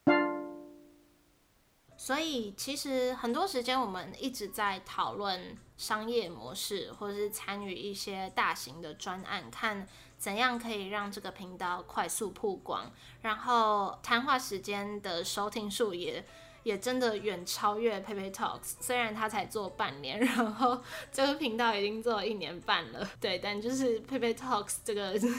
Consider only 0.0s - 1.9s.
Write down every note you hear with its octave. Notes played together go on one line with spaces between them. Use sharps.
D4 F4 F5